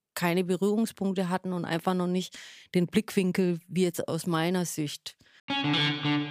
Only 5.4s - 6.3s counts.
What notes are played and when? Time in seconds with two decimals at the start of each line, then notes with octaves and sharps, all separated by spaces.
5.50 C#4
5.64 D3
5.73 E3
5.78 D3
6.05 D3